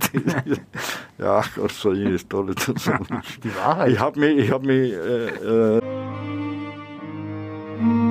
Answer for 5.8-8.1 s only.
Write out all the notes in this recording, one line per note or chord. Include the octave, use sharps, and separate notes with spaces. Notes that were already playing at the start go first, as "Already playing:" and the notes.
Already playing: G#2 D#3 C4
D4
G#2 D#3
A#3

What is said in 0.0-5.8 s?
ja, Gott ich das tolle dazu sagen. Die Wahrheit. Ich habe mich, ich hab mich äh,